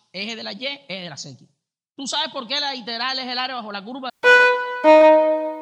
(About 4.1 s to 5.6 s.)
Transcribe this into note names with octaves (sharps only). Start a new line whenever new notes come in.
B4
D#4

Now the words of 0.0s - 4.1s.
eje de la Y, eje de la X. ¿Tú sabes por qué la integral es el área bajo la curva